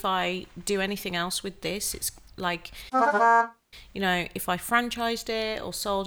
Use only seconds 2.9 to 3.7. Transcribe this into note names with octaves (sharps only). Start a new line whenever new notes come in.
C4
A#3
D4
G#3
A#3